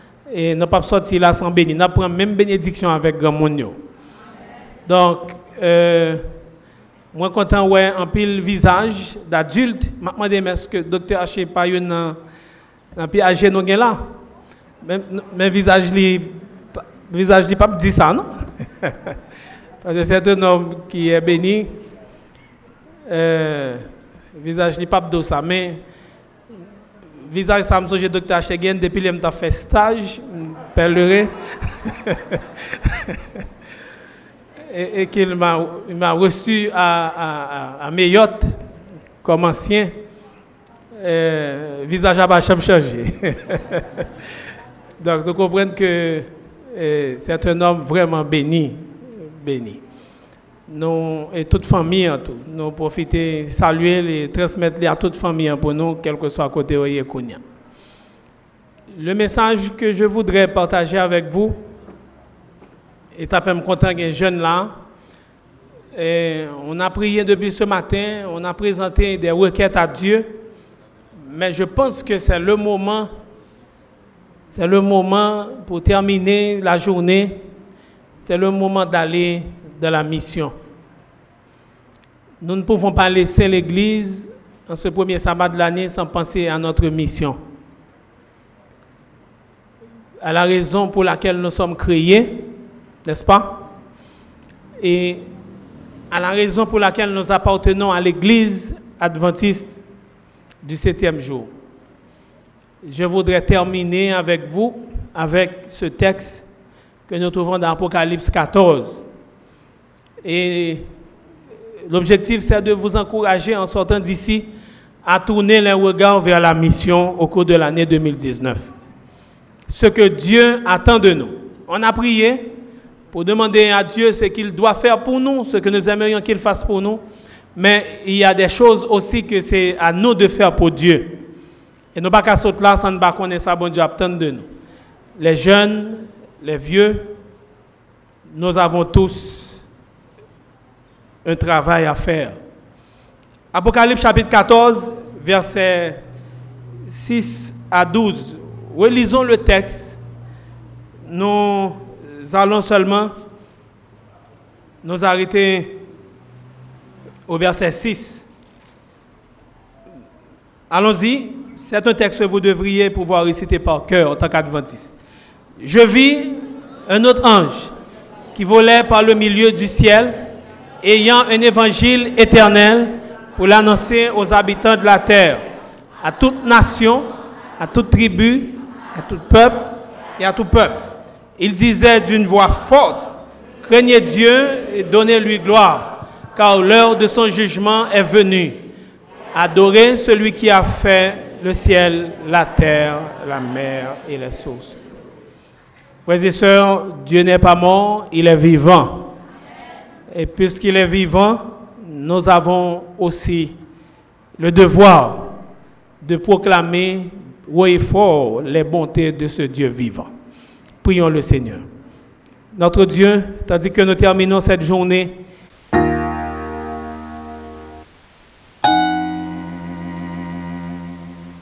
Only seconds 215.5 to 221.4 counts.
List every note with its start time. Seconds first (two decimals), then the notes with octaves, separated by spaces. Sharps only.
215.73 D#2 F4 A#6
218.64 F2 D#4 F#5 G#5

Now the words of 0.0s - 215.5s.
Et nous pas sortir là sans bénir. Nous prenons même bénédiction avec grand monde. Donc, euh, moi content ouais en pile visage d'adulte. Je me est-ce que docteur Haché pas un peu âgé nous là. Mais visage visage li pas dit ça non? Parce que c'est un homme qui est béni. Euh, visage li pas de ça mais visage ça me songe docteur Chegen depuis qu'il m'a fait stage pèlerin et, et qu'il m'a reçu à, à, à Mayotte comme ancien euh, visage à Bacham changé. Donc, vous comprenez que euh, c'est un homme vraiment béni. béni. Nous, et toute famille en tout, nous profiter, saluer et transmettre à toute famille pour nous, quel que soit côté de Le message que je voudrais partager avec vous, et ça fait me content ait jeune là, et on a prié depuis ce matin, on a présenté des requêtes à Dieu mais je pense que c'est le moment, c'est le moment pour terminer la journée, c'est le moment d'aller dans la mission. Nous ne pouvons pas laisser l'Église en ce premier sabbat de l'année sans penser à notre mission, à la raison pour laquelle nous sommes créés, n'est-ce pas? Et à la raison pour laquelle nous appartenons à l'Église adventiste du septième jour. Je voudrais terminer avec vous avec ce texte que nous trouvons dans Apocalypse 14. Et l'objectif c'est de vous encourager en sortant d'ici à tourner les regards vers la mission au cours de l'année 2019. Ce que Dieu attend de nous. On a prié pour demander à Dieu ce qu'il doit faire pour nous, ce que nous aimerions qu'il fasse pour nous. Mais il y a des choses aussi que c'est à nous de faire pour Dieu. Et nous pas qu'à sauter là sans ne pas connaître ça, bon Dieu attend de nous. Les jeunes, les vieux, nous avons tous un travail à faire. Apocalypse chapitre 14, versets 6 à 12. Relisons le texte. Nous allons seulement nous arrêter au verset 6. Allons-y. C'est un texte que vous devriez pouvoir réciter par cœur en tant qu'adventiste. Je vis un autre ange qui volait par le milieu du ciel, ayant un évangile éternel pour l'annoncer aux habitants de la terre, à toute nation, à toute tribu, à tout peuple et à tout peuple. Il disait d'une voix forte, craignez Dieu et donnez-lui gloire, car l'heure de son jugement est venue. Adorez celui qui a fait le ciel, la terre, la mer et les sources. Frères et sœurs, Dieu n'est pas mort, il est vivant. Et puisqu'il est vivant, nous avons aussi le devoir de proclamer haut et fort les bontés de ce Dieu vivant. Prions le Seigneur. Notre Dieu, tandis que nous terminons cette journée,